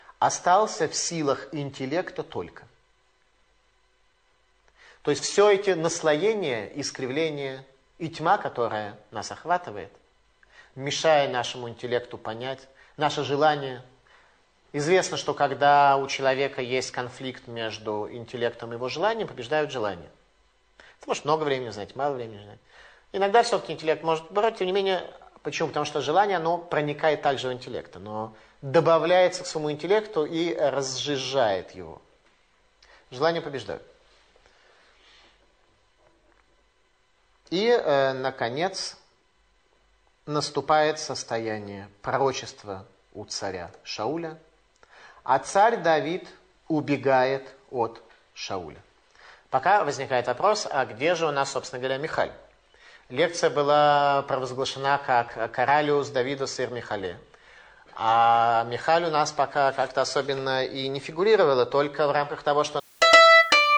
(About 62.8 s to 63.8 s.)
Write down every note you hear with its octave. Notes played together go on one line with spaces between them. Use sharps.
E5
E5
D5